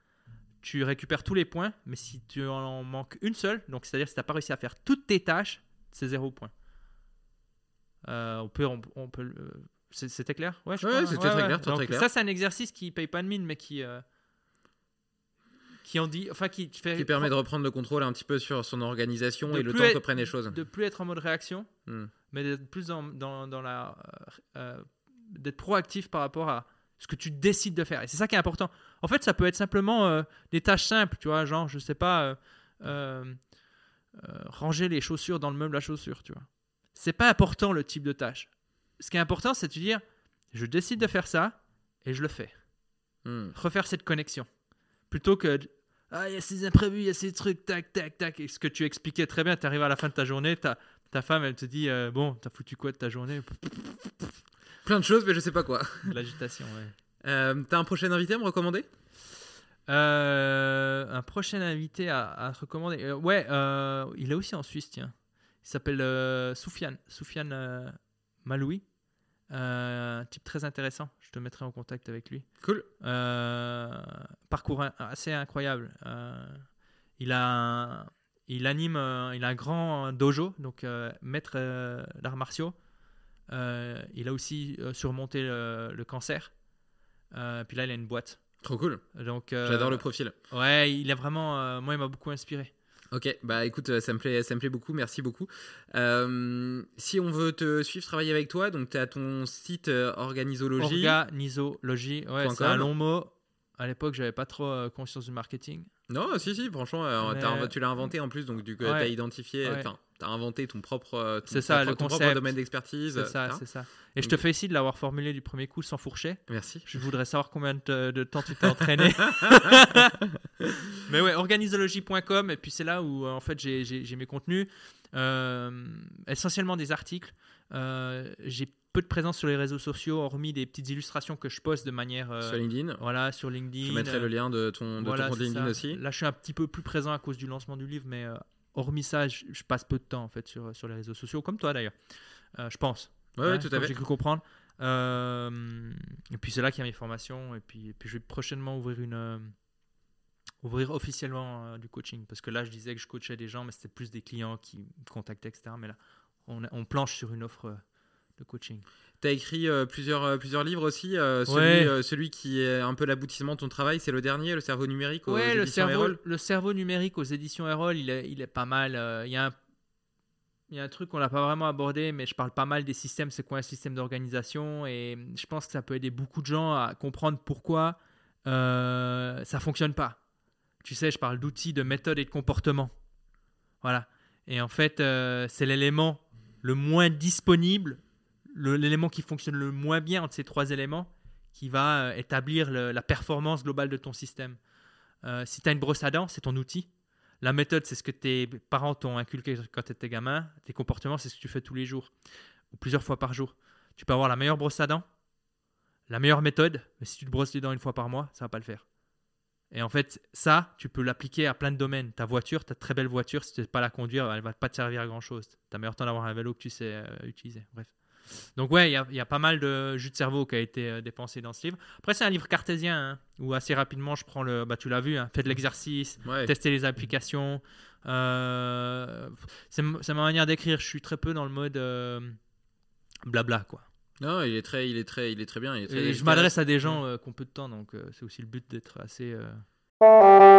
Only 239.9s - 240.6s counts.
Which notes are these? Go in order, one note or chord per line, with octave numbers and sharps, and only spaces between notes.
A3
G3
G3